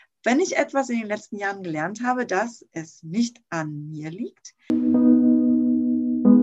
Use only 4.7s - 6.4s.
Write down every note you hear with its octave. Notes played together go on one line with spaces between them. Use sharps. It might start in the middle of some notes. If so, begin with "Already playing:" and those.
Already playing: B3 D#4
B3 D#4
G#3 B3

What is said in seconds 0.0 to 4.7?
wenn ich etwas in den letzten Jahren gelernt habe, dass es nicht an mir liegt,